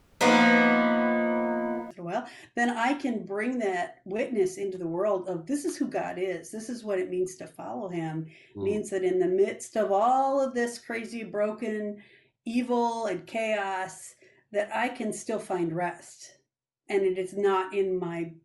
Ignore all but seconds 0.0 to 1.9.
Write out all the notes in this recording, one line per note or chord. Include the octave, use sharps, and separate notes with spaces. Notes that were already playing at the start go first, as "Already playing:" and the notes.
F3 A#3 B3 D#4